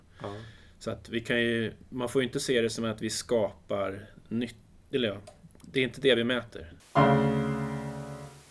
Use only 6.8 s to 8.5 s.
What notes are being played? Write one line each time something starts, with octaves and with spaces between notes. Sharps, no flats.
D2 C#3 F5 C6